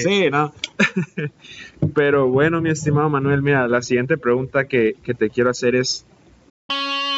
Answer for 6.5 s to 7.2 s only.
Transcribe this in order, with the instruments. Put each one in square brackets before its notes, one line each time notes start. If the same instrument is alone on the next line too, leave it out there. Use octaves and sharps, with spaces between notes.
[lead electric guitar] C#4